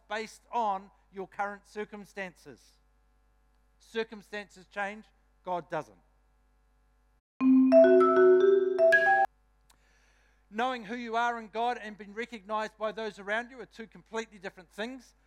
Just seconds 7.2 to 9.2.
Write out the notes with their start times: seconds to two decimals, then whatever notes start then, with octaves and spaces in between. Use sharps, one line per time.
7.41 C4
7.72 E5
7.84 F#4
8.00 E6
8.17 F#4
8.40 G4
8.79 E5
8.92 G#6
9.06 G5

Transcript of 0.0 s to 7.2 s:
based on your current circumstances. Circumstances change, God doesn't.